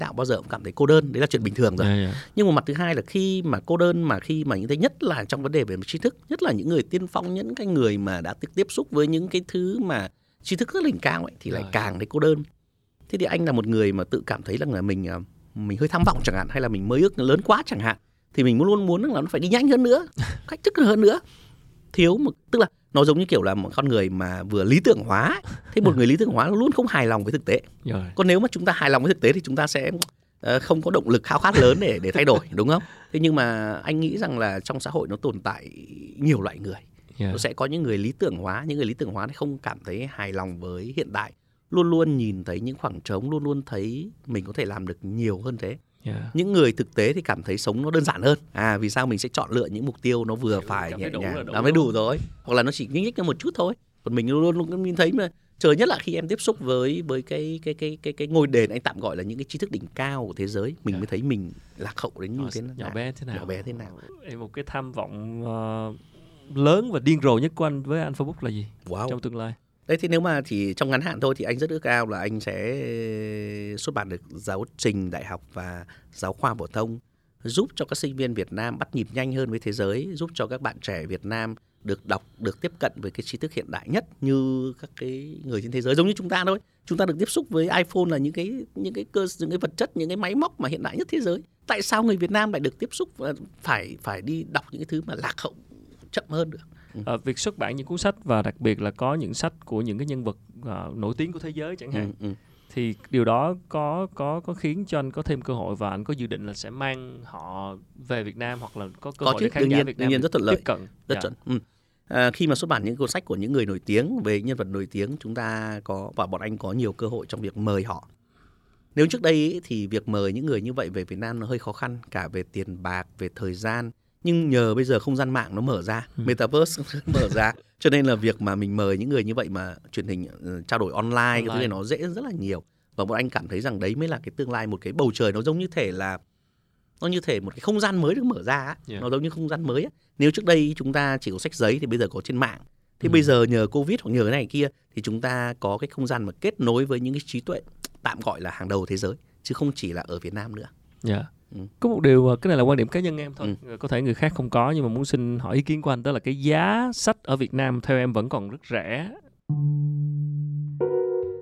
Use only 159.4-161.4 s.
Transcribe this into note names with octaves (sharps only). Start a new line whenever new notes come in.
D3
F#4 A#4 B4